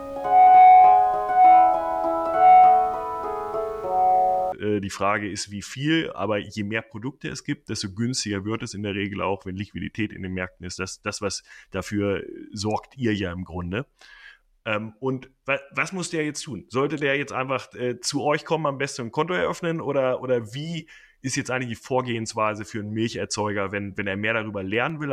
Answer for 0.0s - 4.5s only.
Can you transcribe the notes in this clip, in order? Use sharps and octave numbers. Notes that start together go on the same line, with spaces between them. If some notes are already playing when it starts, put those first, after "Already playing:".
Already playing: C#4 D#5
G#5
G#3 F#5
F#5
G#3 G#5
G#3 G#5
G#3
F#5
E4
E4 G#5
E4
E5
A3 F#5
A3 D#5
A3 B4
A3 G#4
A3 G#4
F#3
A3